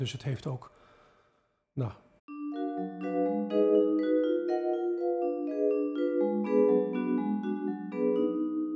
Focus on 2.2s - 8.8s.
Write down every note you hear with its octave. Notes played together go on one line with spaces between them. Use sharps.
D4
F#4 A#4 F5
F#3
D4 F#4 B4 F5
G#3
D#4 G#4 B4 D#5
D#4
F#4 B4
F4
A#4 D#5 F#5
F4
B4 F5
D4
G#4 B4 D#5
D4
F4 B4
G#3
B3 D4 G#4 B4
F#3
B3 D4 F#4
G#3
D4 F#4
F#3
B3 D4 G#4 B4
D#4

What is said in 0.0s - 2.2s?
Dus het heeft ook, nou,